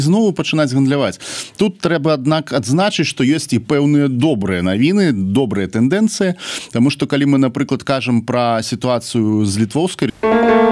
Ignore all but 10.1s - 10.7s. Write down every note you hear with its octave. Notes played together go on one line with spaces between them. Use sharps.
A3
A#3
A#3
A3